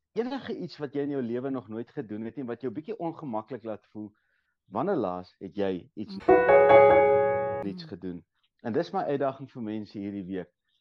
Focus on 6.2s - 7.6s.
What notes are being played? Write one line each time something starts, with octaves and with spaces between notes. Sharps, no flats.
F#4 B4
G#4 C#5
G#4 C#5
G#4 C#5